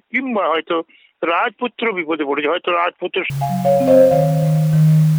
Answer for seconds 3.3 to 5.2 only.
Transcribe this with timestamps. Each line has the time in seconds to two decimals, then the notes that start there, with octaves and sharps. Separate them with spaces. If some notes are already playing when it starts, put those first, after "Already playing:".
Already playing: C#3
3.41 F5 G#5
3.49 F#3
3.65 C#5 F5
3.80 C4
3.87 C5 D#5
4.11 D#3 C#5 F5
4.42 D#3
4.73 D#3